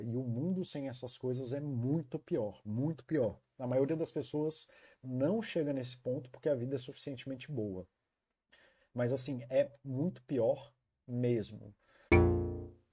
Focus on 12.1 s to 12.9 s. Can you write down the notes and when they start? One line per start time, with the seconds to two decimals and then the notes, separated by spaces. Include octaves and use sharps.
12.12 A#1 F2 C#7 D7